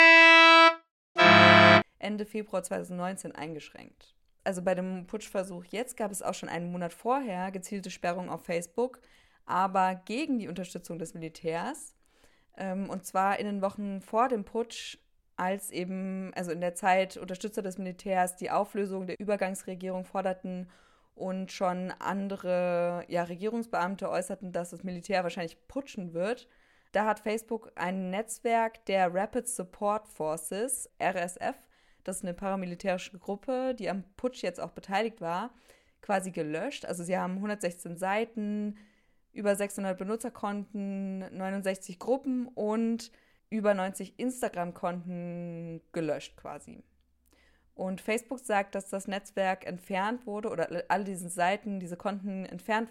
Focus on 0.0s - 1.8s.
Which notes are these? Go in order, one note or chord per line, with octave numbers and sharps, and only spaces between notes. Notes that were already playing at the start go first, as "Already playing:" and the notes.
Already playing: E4 E5
G#2 F3 E4 E5